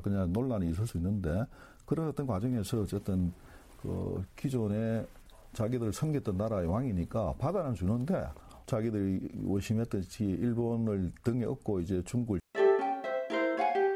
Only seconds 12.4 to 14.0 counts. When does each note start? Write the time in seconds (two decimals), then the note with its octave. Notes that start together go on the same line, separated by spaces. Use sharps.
12.55 G4 A4 D5 E5
12.79 C#4 G5
13.04 C5 E5
13.30 E4 A#4 C5
13.57 C#5 F5 F#5 G#5
13.75 G4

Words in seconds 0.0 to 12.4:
거냐 논란이 있을 수 있는데 그런 어떤 과정에서 어쨌든 그 기존에 자기들 을 섬겼던 나라의 왕이니까 받아는 주는데 자기들이 의심했듯이 일본을 등에 업고 이제 중국을